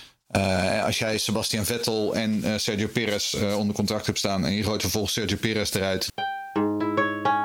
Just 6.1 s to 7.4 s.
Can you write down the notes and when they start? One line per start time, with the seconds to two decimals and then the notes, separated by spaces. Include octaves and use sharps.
6.18 G5
6.56 G#2
6.80 E4
6.97 C#5
7.25 C#4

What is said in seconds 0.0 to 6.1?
Uh, als jij Sebastian Vettel en uh, Sergio Perez uh, onder contract hebt staan. en je gooit vervolgens Sergio Perez eruit.